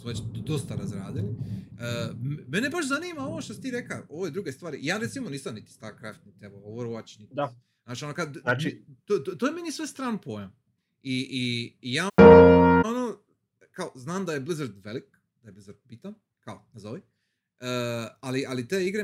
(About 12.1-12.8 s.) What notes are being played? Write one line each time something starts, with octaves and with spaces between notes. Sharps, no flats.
F2 A#4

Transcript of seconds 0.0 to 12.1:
smo već dosta razradili. E, mene baš zanima ovo što si ti rekao, ove druge stvari. Ja recimo nisam niti StarCraft, niti evo, Overwatch, niti... Da. Znači, ono kad, Znači- to, to, to je meni sve stran pojam. I, i, i ja